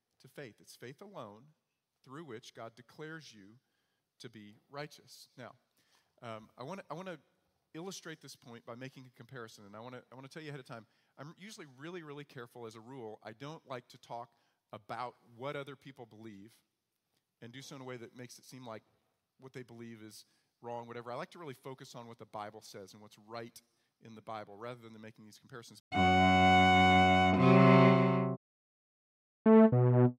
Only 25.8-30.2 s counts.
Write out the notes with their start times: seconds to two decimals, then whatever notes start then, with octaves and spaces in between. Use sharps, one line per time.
25.94 F#2 F#5
27.37 C3 F#3
29.46 A3
29.72 B2